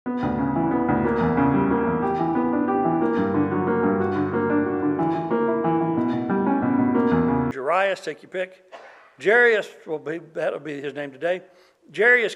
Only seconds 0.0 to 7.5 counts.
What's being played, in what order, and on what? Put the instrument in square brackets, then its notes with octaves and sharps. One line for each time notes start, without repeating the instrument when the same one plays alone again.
[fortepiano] B3
D2
C#3
E3
B3
D2
A#3
E2
C#3
G3
A#3
E2
G4
E3
B3
D4
G4
E3
A#3
G2
D3
F#3
A#3
G2
F#4
D3
A#3
D4
F#4
D3
E3
E3
A#3
E4
E3
E3
B2
B2
G3
C#4
B2
B2
A#3
E2
C#3